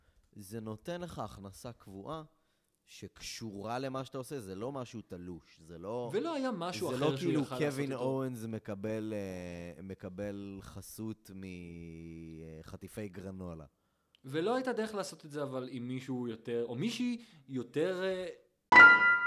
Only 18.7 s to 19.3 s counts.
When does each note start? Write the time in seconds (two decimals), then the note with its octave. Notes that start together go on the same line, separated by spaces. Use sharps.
18.72 B5
18.76 B6
18.79 F6